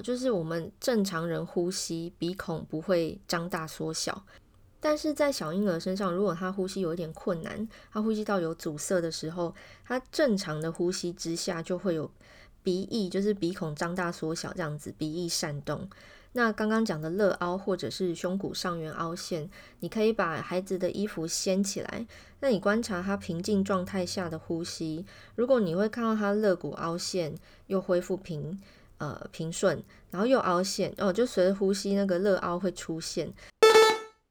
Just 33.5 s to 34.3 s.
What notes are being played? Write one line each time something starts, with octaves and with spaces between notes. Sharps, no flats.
A4
A4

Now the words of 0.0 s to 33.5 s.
就是我们正常人呼吸，鼻孔不会张大缩小，但是在小婴儿身上，如果他呼吸有一点困难，他呼吸道有阻塞的时候，他正常的呼吸之下就会有。鼻翼就是鼻孔张大缩小这样子，鼻翼扇动。那刚刚讲的乐凹或者是胸骨上缘凹陷，你可以把孩子的衣服掀起来，那你观察他平静状态下的呼吸。如果你会看到他肋骨凹陷又恢复平呃平顺，然后又凹陷哦，就随着呼吸那个乐凹会出现，